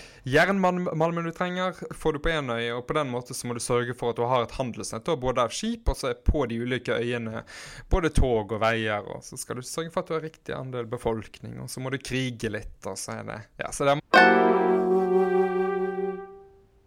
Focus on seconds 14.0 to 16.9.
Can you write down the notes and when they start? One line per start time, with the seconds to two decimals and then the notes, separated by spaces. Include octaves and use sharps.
14.14 F#3 A#3 E4 G4 C5 F#5 A5
14.91 G4